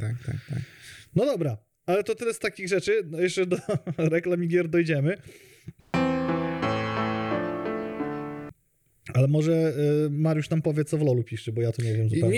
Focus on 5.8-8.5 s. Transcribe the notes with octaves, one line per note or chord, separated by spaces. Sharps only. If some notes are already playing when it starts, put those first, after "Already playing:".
E2 C4
E3
A2
A3
F3 D4
A3
D3